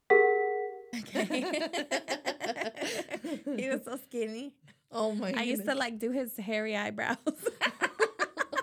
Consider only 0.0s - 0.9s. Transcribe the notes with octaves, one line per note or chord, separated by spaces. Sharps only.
G4 G#4 A#4 F#5 B6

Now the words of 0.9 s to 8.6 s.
Okay. he was so skinny. Oh my! God. I used to like do his hairy eyebrows.